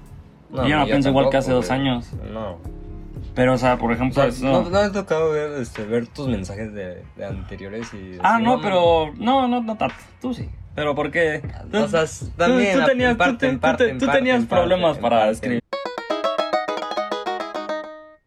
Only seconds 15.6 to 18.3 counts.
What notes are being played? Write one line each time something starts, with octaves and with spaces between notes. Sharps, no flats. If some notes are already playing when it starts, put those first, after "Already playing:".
C#5
B4
A#4
D#4 E4 G#4
C#5 E5
D#4 E5 G#5
D#5 F#5
D#4 G#4 B4
A#4
G#4 B4
G#5
G#3 D#5 F#5
G#4 B4
G#3 F#4 A#4
E4 G#4
G#3 D#4 F#4
D#4
D#4